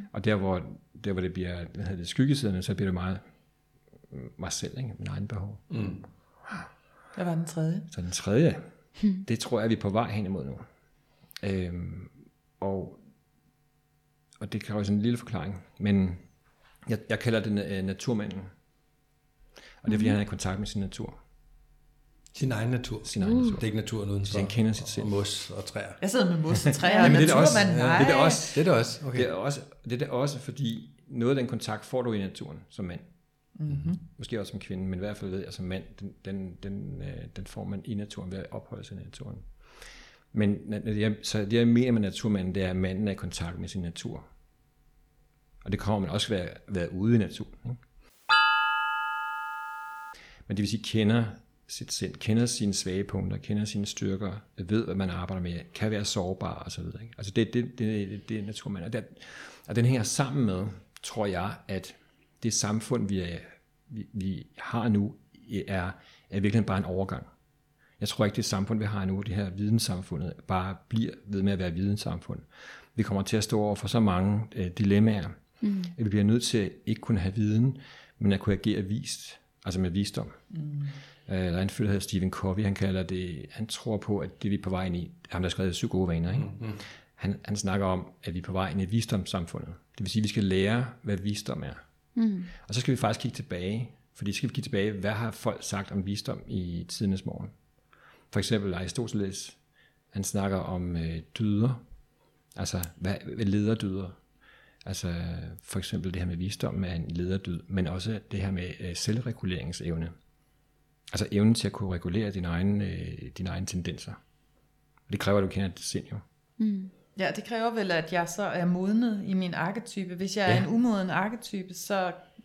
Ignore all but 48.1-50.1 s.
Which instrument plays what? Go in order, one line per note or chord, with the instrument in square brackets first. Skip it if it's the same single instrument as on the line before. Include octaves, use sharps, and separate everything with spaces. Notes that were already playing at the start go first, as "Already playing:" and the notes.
[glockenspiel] A5 D#6 F6 G#6 E7 F#7